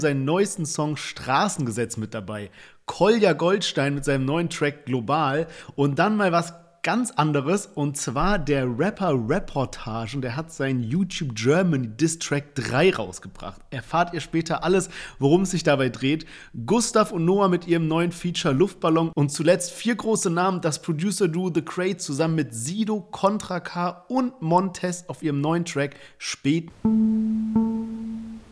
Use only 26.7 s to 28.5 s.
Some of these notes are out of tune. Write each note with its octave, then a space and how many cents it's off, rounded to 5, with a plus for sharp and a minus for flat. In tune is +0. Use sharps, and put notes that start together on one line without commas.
A3 -5
A3 +30